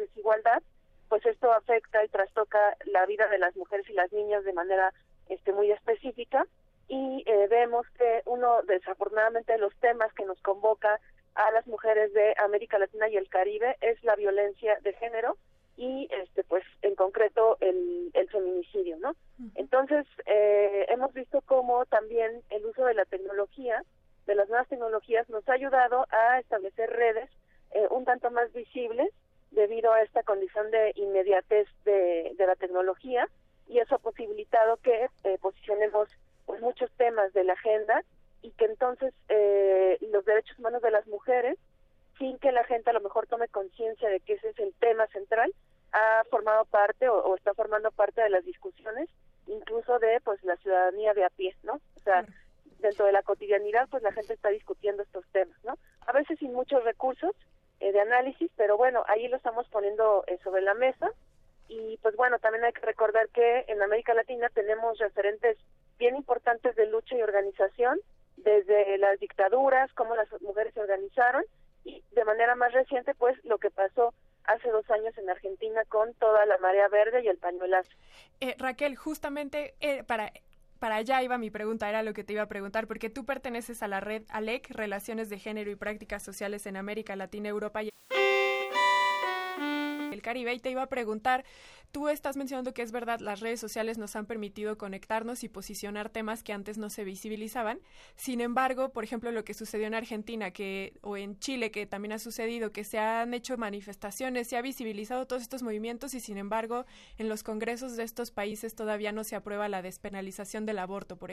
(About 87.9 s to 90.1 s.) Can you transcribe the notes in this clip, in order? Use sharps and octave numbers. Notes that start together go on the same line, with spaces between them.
G4 C5
D5 B5
F#4
D4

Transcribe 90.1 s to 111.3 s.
el Caribe, y te iba a preguntar, tú estás mencionando que es verdad, las redes sociales nos han permitido conectarnos y posicionar temas que antes no se visibilizaban, sin embargo, por ejemplo, lo que sucedió en Argentina que o en Chile, que también ha sucedido, que se han hecho manifestaciones, se ha visibilizado todos estos movimientos y sin embargo, en los congresos de estos países todavía no se aprueba la despenalización del aborto, por